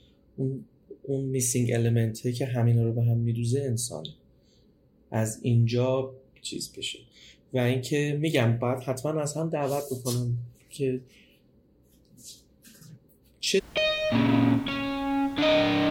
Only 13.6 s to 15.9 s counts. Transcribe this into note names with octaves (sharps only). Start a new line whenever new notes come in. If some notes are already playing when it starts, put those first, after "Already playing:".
D#5
A#2 C#3
C#4
D3 D#5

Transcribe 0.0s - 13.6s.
اون اون missing element ه که همینا رو به هم میدوزه انسان از اینجا چیز بشه. و اینکه میگم باید حتما از هم دعوت بکنم. که چه